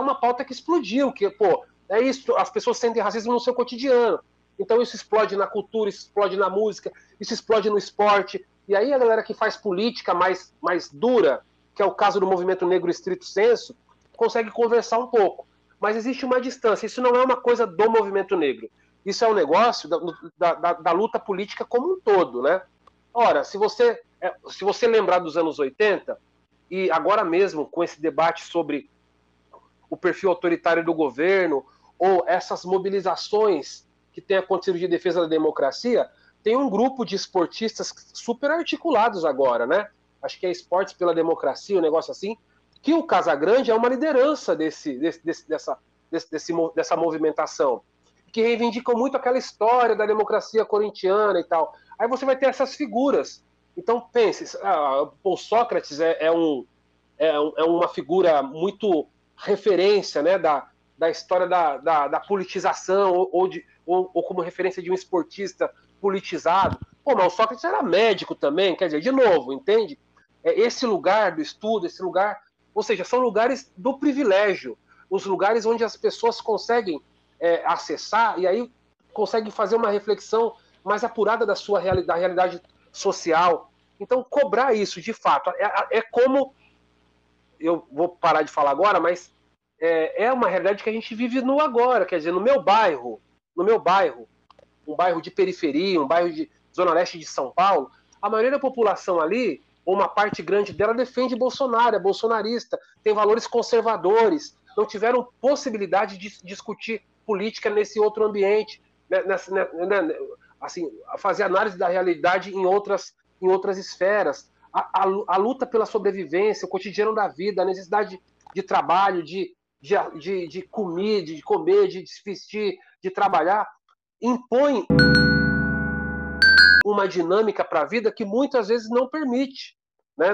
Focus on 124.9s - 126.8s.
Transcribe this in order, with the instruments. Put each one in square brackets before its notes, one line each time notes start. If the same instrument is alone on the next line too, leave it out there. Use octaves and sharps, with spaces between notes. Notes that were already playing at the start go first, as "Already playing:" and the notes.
Already playing: [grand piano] D2 C#3 E3 G3
[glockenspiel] F#6
F#6
G6
F#6 G#6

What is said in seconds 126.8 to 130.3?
uma dinâmica para a vida que muitas vezes não permite, né?